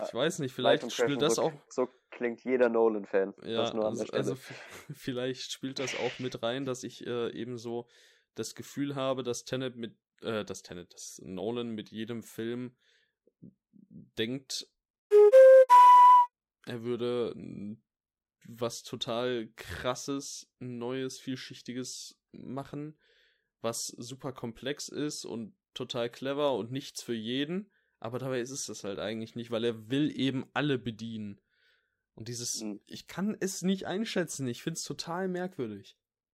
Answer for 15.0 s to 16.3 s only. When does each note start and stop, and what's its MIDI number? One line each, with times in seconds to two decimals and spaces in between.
15.12 15.28 68
15.32 15.62 72
15.70 16.21 83